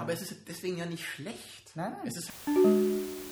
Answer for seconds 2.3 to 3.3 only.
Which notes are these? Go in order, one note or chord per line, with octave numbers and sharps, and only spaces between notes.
D4
F#4
G#3